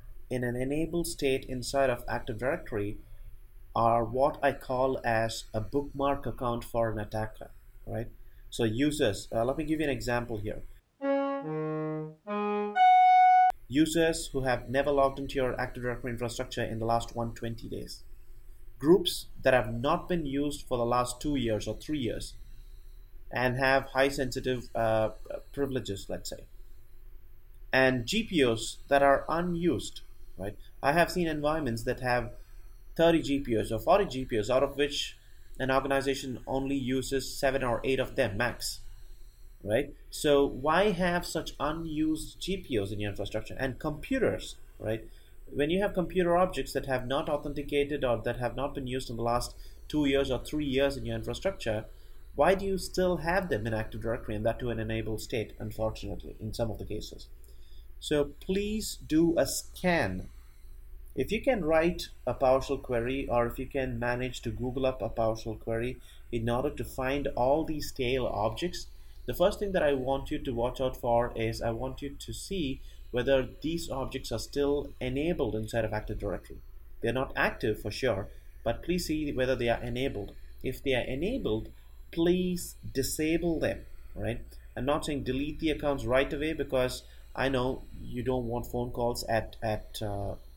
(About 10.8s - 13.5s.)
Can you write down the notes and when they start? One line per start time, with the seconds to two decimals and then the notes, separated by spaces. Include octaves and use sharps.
11.02 C#4
11.43 D#3
12.28 G#3
12.76 F#5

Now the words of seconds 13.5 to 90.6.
Users who have never logged into your Active Directory infrastructure in the last 120 days. Groups that have not been used for the last two years or three years and have high sensitive uh, privileges, let's say. And GPOs that are unused, right? I have seen environments that have 30 GPOs or 40 GPOs, out of which an organization only uses seven or eight of them max, right? So why have such unused GPOs in your infrastructure and computers, right? When you have computer objects that have not authenticated or that have not been used in the last two years or three years in your infrastructure, why do you still have them in Active Directory and that to an enabled state, unfortunately, in some of the cases? So please do a scan. If you can write a PowerShell query or if you can manage to Google up a PowerShell query in order to find all these stale objects, the first thing that I want you to watch out for is I want you to see whether these objects are still enabled inside of Active Directory. They're not active for sure, but please see whether they are enabled. If they are enabled, please disable them right i'm not saying delete the accounts right away because i know you don't want phone calls at at uh,